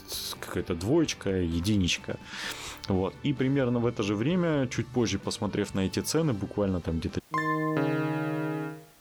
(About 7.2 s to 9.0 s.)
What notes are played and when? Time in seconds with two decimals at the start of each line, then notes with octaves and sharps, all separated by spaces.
7.34 D#3 C6 A6
7.76 C#3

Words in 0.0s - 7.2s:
какая-то двоечка, единичка. Вот. И примерно в это же время, чуть позже, посмотрев на эти цены, буквально там где-то